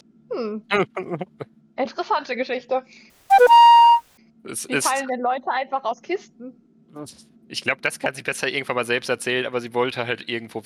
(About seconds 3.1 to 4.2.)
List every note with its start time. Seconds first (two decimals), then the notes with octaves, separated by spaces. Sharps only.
3.31 G5
3.40 B4
3.49 A#5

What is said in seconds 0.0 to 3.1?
Hm, interessante Geschichte.